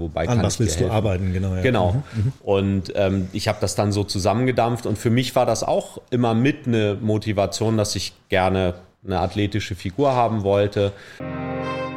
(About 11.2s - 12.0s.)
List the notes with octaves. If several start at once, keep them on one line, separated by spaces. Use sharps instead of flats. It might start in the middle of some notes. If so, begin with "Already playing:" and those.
Already playing: F2 C3 D#3 C4
C5